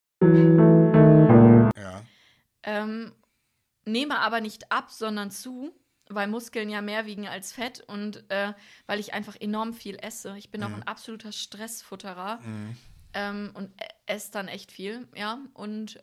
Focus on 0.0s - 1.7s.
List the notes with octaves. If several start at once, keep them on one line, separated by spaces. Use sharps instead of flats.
E3 F#3
A3
D#3 A3
C#2 A#2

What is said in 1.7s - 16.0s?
Ja. ähm, nehme aber nicht ab, sondern zu, weil Muskeln ja mehr wiegen als Fett und äh, weil ich einfach enorm viel esse. Ich bin auch ein absoluter Stressfutterer ähm, und e- esse dann echt viel, ja. Und